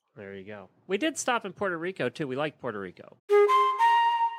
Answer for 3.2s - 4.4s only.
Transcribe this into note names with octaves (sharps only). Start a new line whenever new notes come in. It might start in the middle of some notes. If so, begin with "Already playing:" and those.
G#4
C6
A#5